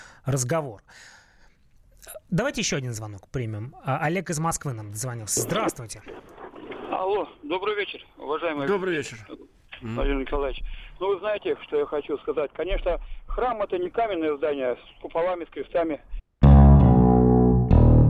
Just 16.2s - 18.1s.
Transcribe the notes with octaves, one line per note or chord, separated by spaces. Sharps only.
C#2
B1
D#1